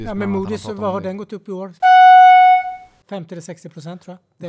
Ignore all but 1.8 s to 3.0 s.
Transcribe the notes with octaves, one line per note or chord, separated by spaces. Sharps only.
F#5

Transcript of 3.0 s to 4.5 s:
50 eller 60 procent tror jag.